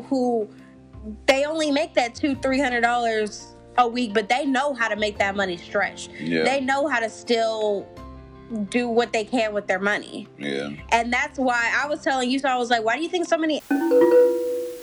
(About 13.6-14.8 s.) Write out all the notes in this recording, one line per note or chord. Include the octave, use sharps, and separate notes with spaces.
C#4
E4
B4
F4
B4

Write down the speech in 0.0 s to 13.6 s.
who they only make that two three hundred dollars a week, but they know how to make that money stretch. Yeah. They know how to still do what they can with their money. yeah, And that's why I was telling you, so I was like, why do you think so many